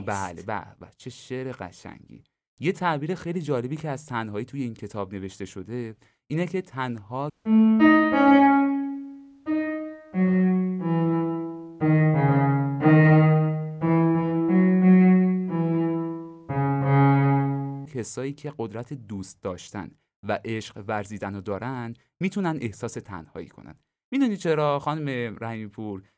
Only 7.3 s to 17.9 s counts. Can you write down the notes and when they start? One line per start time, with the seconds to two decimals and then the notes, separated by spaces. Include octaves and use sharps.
7.46 A3
7.80 D#4
8.13 C#4
9.46 D#4
10.14 F#3
10.81 E3
11.81 D#3
12.14 C#3
12.81 D#3
13.82 E3
14.15 E3
14.49 F#3
14.82 F#3
15.49 E3
16.49 C#3
16.83 C#3